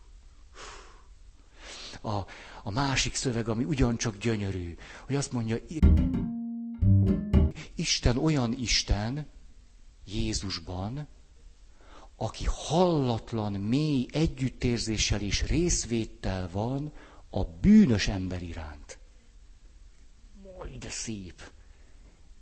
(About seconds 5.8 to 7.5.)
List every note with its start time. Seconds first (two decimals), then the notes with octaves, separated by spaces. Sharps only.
5.82 D#2
5.97 C4
6.14 A#3
6.82 G2
7.07 G#3 F4
7.33 D#2